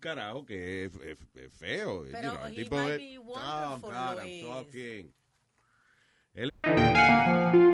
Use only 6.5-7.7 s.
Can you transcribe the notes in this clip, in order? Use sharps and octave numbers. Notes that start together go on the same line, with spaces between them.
D3 E3 D#4
D#2 A#2 D3 G5
F5 F#5 G#5
A#3
F3
F4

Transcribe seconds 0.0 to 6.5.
carajo que es, es- es feo. you Pero know, el tipo es- Oh, God, I'm talking. Él